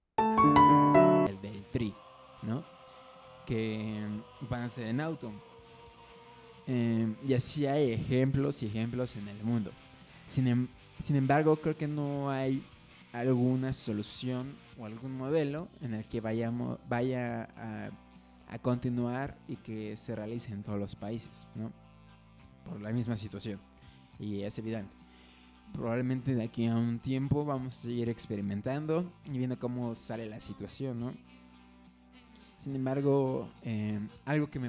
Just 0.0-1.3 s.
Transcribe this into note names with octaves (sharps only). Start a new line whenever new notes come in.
A3 A5
C#6
D3
B5
D3
F#3 E5